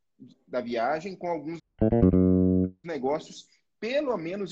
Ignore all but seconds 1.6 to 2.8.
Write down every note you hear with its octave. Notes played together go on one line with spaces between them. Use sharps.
A2
A#2
F#2
F#2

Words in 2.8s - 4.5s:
negócios pelo menos